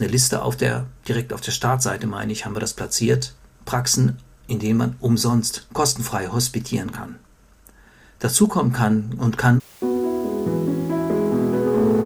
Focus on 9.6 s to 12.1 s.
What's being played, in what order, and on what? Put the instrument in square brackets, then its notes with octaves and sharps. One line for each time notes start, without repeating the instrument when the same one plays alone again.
[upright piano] B3 [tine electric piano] F#4
[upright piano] E4
G#3
E3
C#4
E4
G#3
B2
[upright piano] B3 [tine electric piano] G#4
[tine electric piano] G#4
[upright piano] A2
[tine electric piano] A4